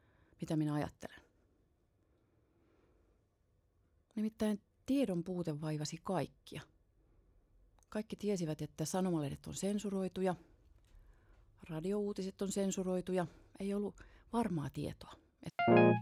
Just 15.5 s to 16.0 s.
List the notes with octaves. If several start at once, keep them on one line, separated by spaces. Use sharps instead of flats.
F5
A#2 F3 G#3
G#5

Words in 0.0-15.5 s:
mitä minä ajattelen. Nimittäin tiedon puute vaivasi kaikkia. Kaikki tiesivät, että sanomalehdet on sensuroituja, radiouutiset on sensuroituja, ei ollut varmaa tietoa. Ja